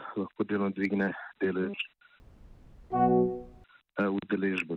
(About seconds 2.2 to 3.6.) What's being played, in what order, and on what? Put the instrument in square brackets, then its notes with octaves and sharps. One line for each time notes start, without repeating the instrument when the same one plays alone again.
[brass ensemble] B2 F#3 F#4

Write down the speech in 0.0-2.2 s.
lahko delno dvigne delež